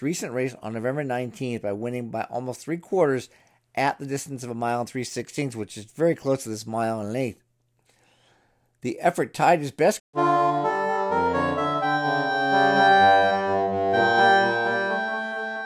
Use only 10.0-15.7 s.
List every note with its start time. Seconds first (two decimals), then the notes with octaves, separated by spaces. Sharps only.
10.16 D3 F4
10.39 D3
10.63 G3 A4
10.87 G3
11.10 F2 A#4
11.34 D3 C#5
11.57 D3 E5
11.82 D3 G5
12.05 C#3
12.29 C#3
12.52 G3
12.75 G3
12.99 G2
13.23 G3
13.47 G2
13.70 G2
13.93 A#2 G5
14.17 G3
14.41 A#2
14.65 G3
14.88 A3
15.12 A3
15.35 A3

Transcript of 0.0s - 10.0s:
recent race on November 19th by winning by almost three quarters at the distance of a mile and three sixteenths, which is very close to this mile and an eighth. The effort tied his best